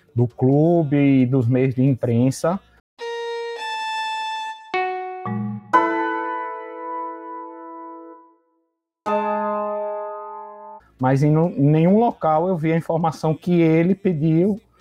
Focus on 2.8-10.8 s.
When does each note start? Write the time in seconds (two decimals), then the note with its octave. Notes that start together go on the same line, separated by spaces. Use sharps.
2.99 A#4
3.57 A5
4.74 F#4
5.26 A#2 F#3 G#3
5.73 E4 A4 B4 A5
9.06 G#3 G#4 A5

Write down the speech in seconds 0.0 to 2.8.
do clube e dos meios de imprensa,